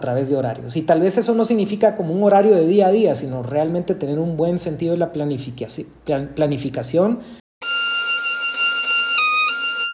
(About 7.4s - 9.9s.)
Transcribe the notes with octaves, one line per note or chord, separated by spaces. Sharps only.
F6
F6
F6
D#6
F6